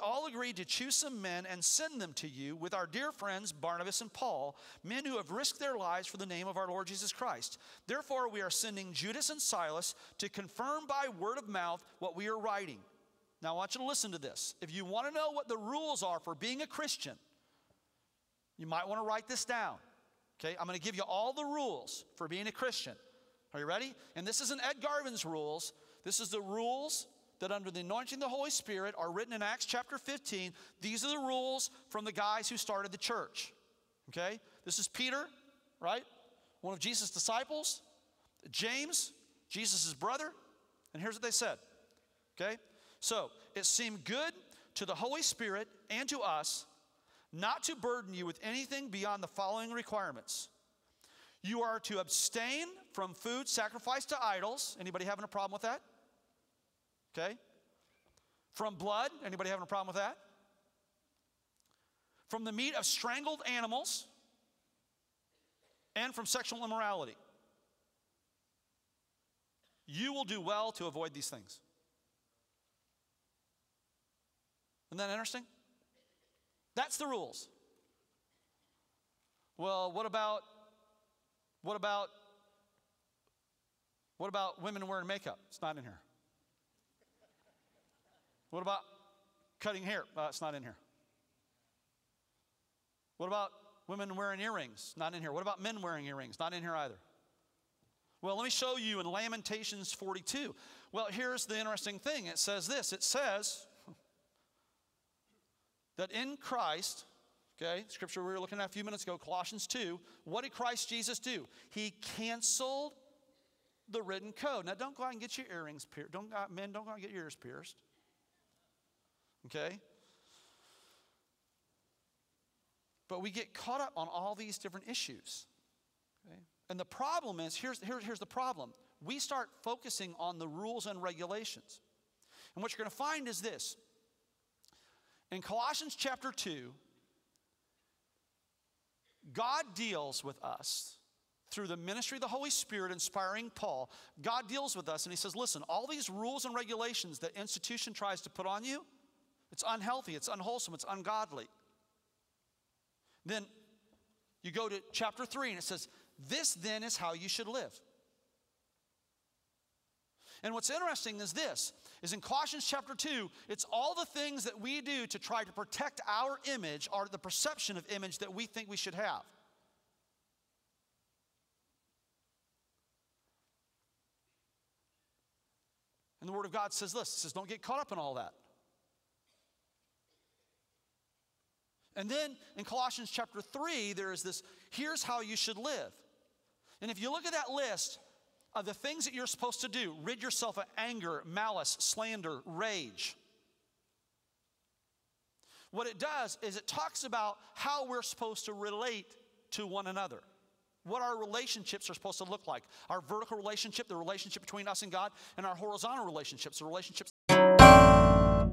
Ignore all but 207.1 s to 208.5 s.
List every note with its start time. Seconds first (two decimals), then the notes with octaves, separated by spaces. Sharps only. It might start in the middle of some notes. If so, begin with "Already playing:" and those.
207.29 F#3 D#4 E4
207.59 A1 F#2 A3 C4 D4 G5